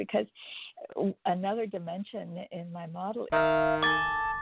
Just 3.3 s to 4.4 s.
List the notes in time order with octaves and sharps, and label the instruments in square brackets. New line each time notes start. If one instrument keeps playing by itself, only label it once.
[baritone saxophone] D#3 [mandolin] E5 F5
[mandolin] A4 G#5 [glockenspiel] D6 A6